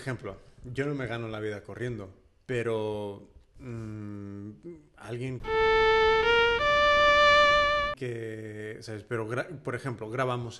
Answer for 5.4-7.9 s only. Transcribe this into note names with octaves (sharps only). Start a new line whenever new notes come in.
A4
A#4
D5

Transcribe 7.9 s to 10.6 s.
que, ¿sabes? Pero, gra- por ejemplo, grabamos